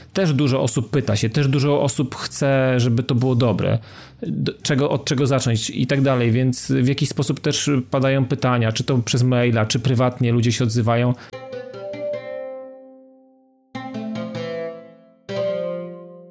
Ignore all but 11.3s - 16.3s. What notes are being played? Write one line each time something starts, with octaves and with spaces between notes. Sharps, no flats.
C4
B3
G3
D4
C4
C4
A3
F3
E3
G3
F3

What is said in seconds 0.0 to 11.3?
też dużo osób pyta się, też dużo osób chce, żeby to było dobre, czego, od czego zacząć i tak dalej, więc w jakiś sposób też padają pytania, czy to przez maila, czy prywatnie ludzie się odzywają.